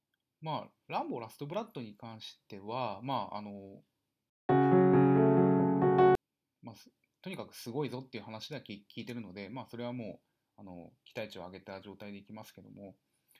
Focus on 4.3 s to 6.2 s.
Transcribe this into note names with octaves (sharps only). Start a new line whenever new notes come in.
C#3 F#4
F#3
C#3
A3
F#3
C#3
C#3 F#4
F#4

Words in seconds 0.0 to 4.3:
まあ、ランボーラストブラッドに関しては、まあ、あの、